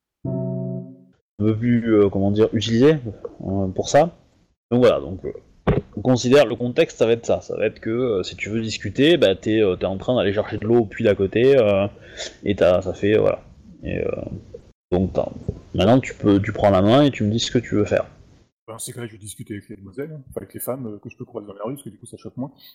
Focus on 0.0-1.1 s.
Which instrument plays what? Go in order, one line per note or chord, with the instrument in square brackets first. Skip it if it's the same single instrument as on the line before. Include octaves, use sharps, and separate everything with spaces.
[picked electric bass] C3 F#3